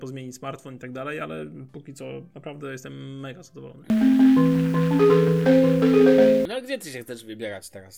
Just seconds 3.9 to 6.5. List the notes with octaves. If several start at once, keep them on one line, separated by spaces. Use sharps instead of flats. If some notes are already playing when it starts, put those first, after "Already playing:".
Already playing: A3
C4
C4
E3
E3
E3
C#4
G#4
E3 A4
E3
C4 C5
E3
C4 A4
G#4
C4
C5
A3 C5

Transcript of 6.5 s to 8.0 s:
No gdzie ty się chcesz wybierać teraz?